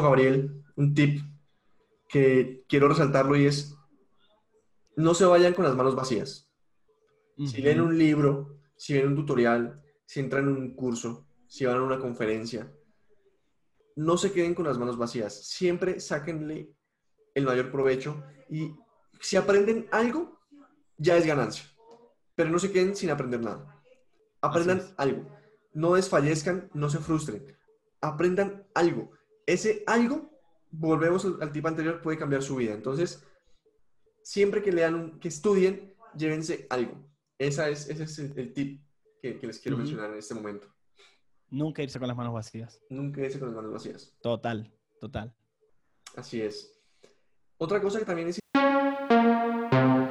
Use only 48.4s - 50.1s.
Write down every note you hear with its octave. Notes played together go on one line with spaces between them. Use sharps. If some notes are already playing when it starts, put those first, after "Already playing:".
C#4
A#3
C3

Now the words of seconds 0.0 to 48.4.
Gabriel, un tip que quiero resaltarlo y es, no se vayan con las manos vacías. Si leen un libro, si ven un tutorial, si entran en un curso, si van a una conferencia, no se queden con las manos vacías. Siempre sáquenle el mayor provecho y si aprenden algo, ya es ganancia. Pero no se queden sin aprender nada. Aprendan algo. No desfallezcan, no se frustren. Aprendan algo. Ese algo, volvemos al, tipo anterior, puede cambiar su vida. Entonces, siempre que lean, que estudien, llévense algo. Esa es, ese es el, tip que, les quiero mencionar en este momento. Nunca irse con las manos vacías. Nunca irse con las manos vacías. Total, total. Así es. Otra cosa que también es